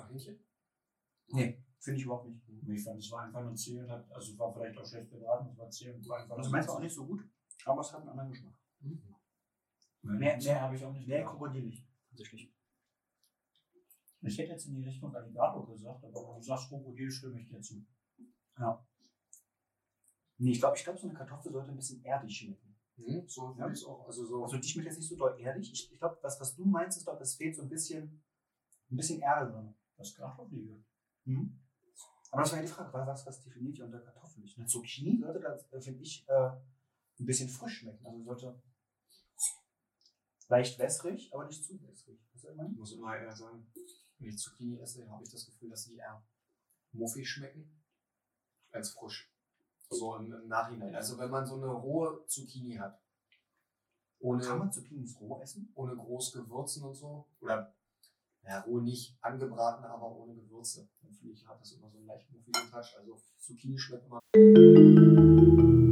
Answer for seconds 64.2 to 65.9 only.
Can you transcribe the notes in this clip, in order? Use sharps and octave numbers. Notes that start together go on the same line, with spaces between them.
G#3 A4
D#3 F4
G#3 D#4
D#3 E4
E2 E4
E2 F4
B2 E4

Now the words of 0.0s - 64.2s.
nach Hähnchen? Nee, finde ich überhaupt nicht. Ich fand, es war einfach nur zäh und hat, also es war vielleicht auch schlecht gebraten, es war zäh und war einfach Also meins war auch nicht so gut, aber es hat einen anderen Geschmack. Mhm. Mehr, Mehr- mehr mehr- habe ich auch nicht Nee, gedacht. Krokodil nicht. Tatsächlich. Ich hätte jetzt in die Richtung Alligator gesagt, aber wenn du sagst Krokodil, stimme ich dir zu. Nee, ich glaube, ich glaub, so eine Kartoffel sollte ein bisschen erdig schmecken. Mhm. So Ja. ich auch. Also so. Also die schmeckt jetzt nicht so doll erdig. Ich, ich glaube, was, was du meinst, ist doch, es fehlt so ein bisschen, ein bisschen Erde drin. Das Kartoffelige. Mhm. Aber das war ja die Frage, was, was definiert ihr unter Kartoffel? Eine Zucchini sollte da, äh, finde ich, äh, ein bisschen frisch schmecken. Also sollte leicht wässrig, aber nicht zu wässrig. Was Ich muss immer eher sagen, wenn ich Zucchini esse, habe ich das Gefühl, dass sie eher muffig schmecken als frisch. So im, im Nachhinein. Also wenn man so eine rohe Zucchini hat, Kann ohne, man Zucchinis roh essen? ohne groß Gewürzen und so, oder ja, roh nicht angebraten, aber ohne Gewürze. Finde ich, hat das immer so einen leichten muffigen Touch. Also Zucchini schmeckt immer